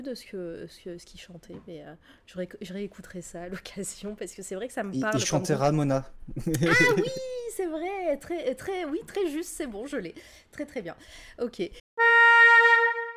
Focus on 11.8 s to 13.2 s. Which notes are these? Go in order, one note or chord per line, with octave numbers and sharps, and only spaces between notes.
A#4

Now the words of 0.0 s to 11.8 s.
de ce que ce, qu'il chantait, mais je, ré- je réécouterai ça à l'occasion parce que c'est vrai que ça me parle. il chantait. Ramona. Oui, c'est vrai, très, très, oui, très juste, c'est bon, je l'ai. Très, très bien. Ok.